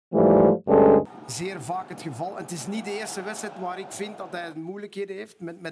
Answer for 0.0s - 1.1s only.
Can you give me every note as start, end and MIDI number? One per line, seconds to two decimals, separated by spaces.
0.13 0.50 44
0.13 0.50 52
0.13 0.50 53
0.13 0.50 55
0.13 0.50 57
0.67 0.97 38
0.67 0.97 43
0.67 0.97 56
0.67 0.97 61
0.67 0.97 69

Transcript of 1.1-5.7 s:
zeer vaak het geval. Het is niet de eerste wedstrijd waar ik vind dat hij moeilijkheden heeft met, met